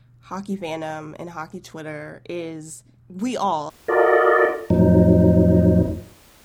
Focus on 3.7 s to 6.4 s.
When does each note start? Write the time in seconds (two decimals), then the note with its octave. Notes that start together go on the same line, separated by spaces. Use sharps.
3.88 F4 F#4 A4 A#4 D5 D#5
4.70 F2 A2 F3 F#3 D#4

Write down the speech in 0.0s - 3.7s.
hockey fandom and hockey Twitter is we all.